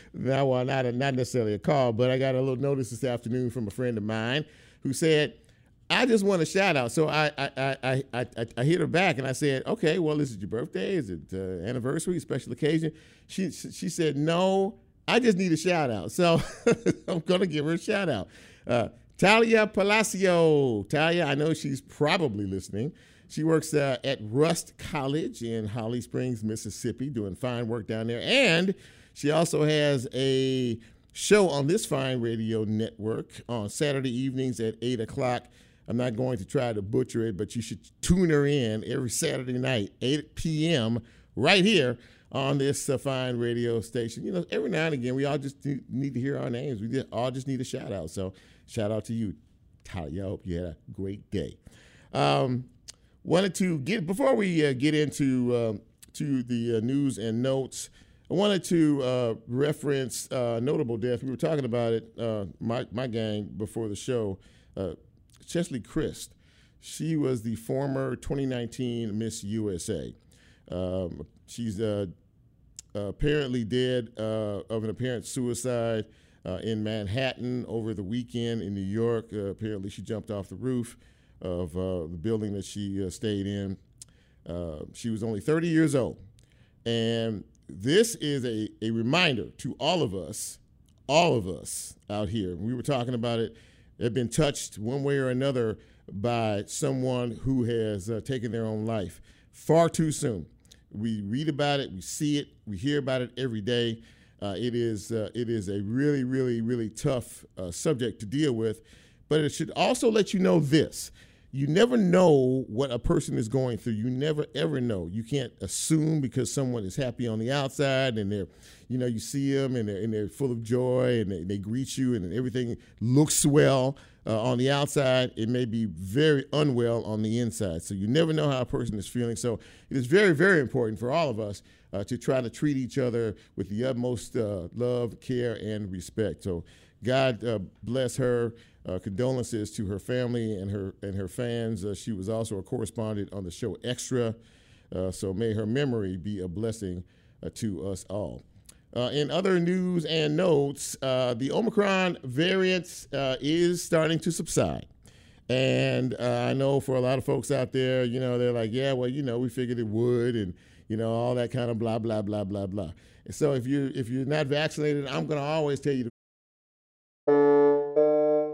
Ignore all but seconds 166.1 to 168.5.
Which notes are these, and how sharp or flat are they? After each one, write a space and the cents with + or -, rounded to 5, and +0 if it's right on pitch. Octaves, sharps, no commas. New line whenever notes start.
D3 -30
D3 +45